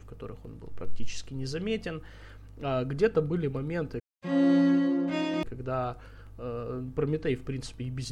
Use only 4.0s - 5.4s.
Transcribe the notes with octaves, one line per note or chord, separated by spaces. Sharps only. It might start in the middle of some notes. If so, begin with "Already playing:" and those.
F3 C#4
D#4